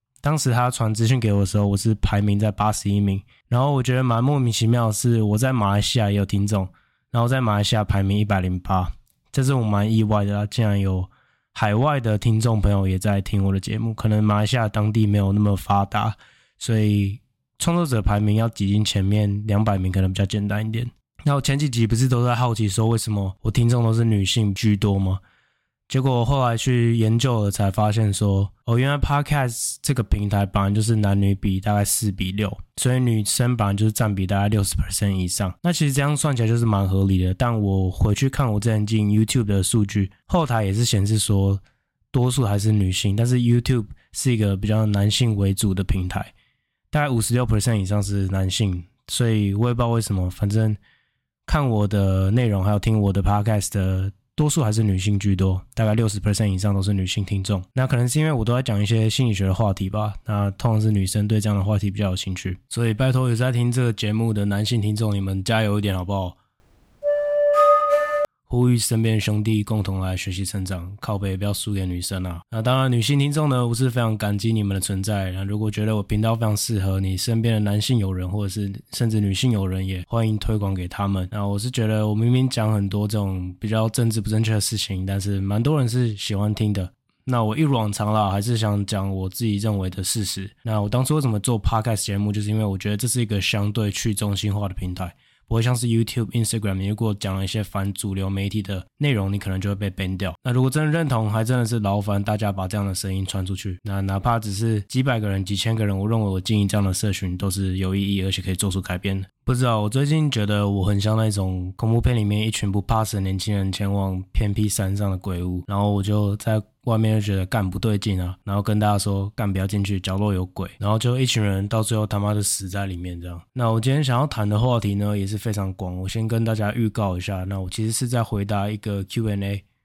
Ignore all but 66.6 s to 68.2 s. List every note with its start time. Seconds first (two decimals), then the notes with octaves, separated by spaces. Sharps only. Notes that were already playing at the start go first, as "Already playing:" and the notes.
67.04 D5
67.55 D#6
67.90 D5